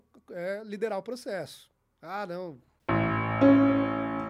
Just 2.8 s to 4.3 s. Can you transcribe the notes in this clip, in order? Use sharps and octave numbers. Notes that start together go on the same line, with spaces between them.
A1
C#4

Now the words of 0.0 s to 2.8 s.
é, liderar o processo. Ah, não,